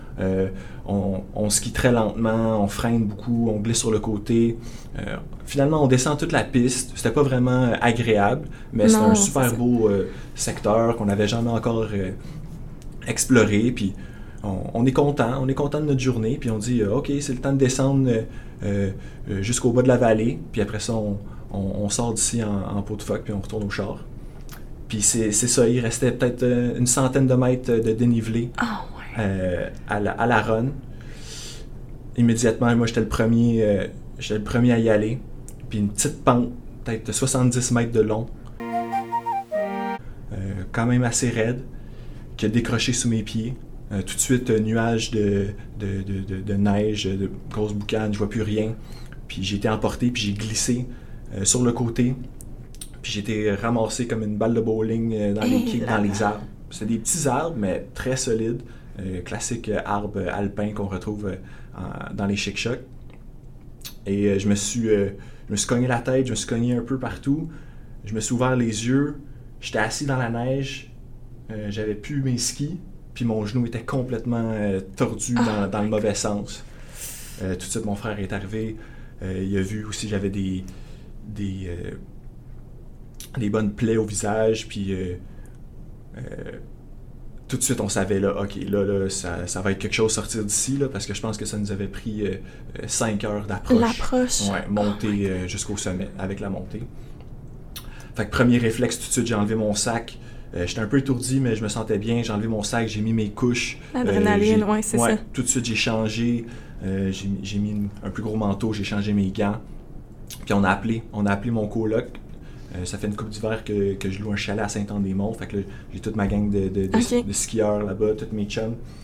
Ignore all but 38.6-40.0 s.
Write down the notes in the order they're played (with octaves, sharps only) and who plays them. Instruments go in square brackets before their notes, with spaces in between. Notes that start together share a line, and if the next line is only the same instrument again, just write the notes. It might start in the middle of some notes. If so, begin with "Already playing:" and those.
Already playing: [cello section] A#2 A#3 F4 A#4
[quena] F5
G5
A#5
A#5
G5
[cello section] G3 A#3 G4 A#4 [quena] D#5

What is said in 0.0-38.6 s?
Euh, on, skie très lentement, on freine beaucoup, on glisse sur le côté. Euh, finalement, on descend toute la piste. C'était pas vraiment agréable, mais c'est un super beau euh, secteur qu'on n'avait jamais encore exploré. Puis on, est content, on est content de notre journée. Puis on dit, ok, c'est le temps de descendre jusqu'au bas de la vallée. Puis après ça, on, sort d'ici en, pot de phoque, puis on retourne au char. Puis c'est ça, il restait peut-être une centaine de mètres de dénivelé. Ah, euh, à, la, à, run. Immédiatement, moi, j'étais le premier, euh, le premier à y aller. Puis une petite pente, peut-être de 70 mètres de long,